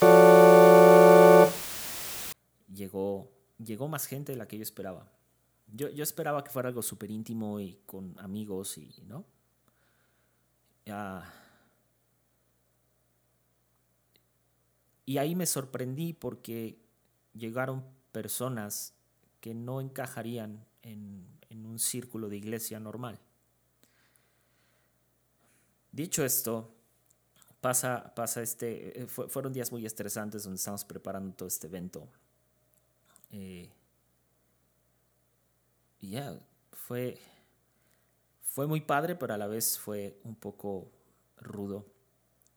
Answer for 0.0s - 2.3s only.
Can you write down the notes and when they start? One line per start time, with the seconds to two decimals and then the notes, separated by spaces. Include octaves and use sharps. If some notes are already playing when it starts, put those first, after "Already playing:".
0.02 F3 F#4 A4 C#5 D5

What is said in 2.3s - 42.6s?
llegó, llegó más gente de la que yo esperaba. Yo, yo esperaba que fuera algo súper íntimo y con amigos y, ¿no? y ahí me sorprendí porque llegaron personas que no encajarían en, en un círculo de iglesia normal. Dicho esto, pasa, pasa este, eh, fueron días muy estresantes donde estamos preparando todo este evento. Eh, y ya, fue, fue muy padre, pero a la vez fue un poco rudo.